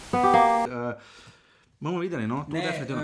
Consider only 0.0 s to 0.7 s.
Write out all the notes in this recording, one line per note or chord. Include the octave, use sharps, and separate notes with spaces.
B3
G4
A#3